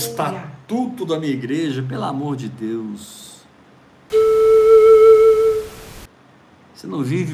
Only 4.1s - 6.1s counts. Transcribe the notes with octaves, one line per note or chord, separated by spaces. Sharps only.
A4